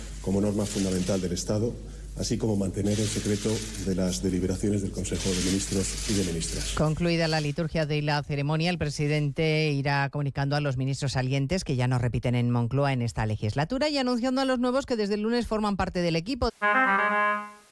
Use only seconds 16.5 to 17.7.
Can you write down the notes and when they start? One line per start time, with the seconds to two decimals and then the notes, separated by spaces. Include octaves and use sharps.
16.62 G#3
16.74 C4
16.86 G3
16.98 G#3
17.09 G#3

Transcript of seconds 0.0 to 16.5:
como norma fundamental del Estado así como mantener el secreto de las deliberaciones del Consejo de Ministros y de Ministras. Concluida la liturgia de la ceremonia, el presidente irá comunicando a los ministros salientes que ya no repiten en Moncloa en esta legislatura y anunciando a los nuevos que desde el lunes forman parte del equipo.